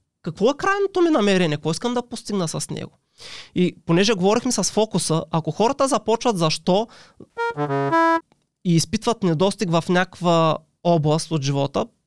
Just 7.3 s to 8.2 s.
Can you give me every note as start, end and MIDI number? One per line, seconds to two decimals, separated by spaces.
7.38 7.50 70
7.56 7.65 50
7.68 7.88 49
7.91 8.16 64